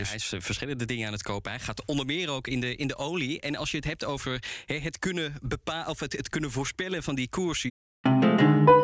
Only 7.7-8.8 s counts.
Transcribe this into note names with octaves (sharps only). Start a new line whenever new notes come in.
C#2 C3
F3 G#3 A3
D3 D#3 G#3
B4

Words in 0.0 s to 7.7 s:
is. Hij is verschillende dingen aan het kopen. Hij gaat onder meer ook in de, in de olie. En als je het hebt over hè, het, kunnen bepa of het, het kunnen voorspellen van die koersen.